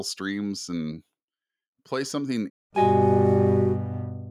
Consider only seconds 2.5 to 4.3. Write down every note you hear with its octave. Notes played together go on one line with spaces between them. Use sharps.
G2 B2 G3 F#4 D#5 G#5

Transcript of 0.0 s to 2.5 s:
streams and play something